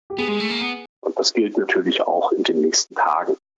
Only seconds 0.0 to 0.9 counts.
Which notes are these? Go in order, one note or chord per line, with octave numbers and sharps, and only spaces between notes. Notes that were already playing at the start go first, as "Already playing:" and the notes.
G4
B3 G#4
G#3
A3
A#3
B3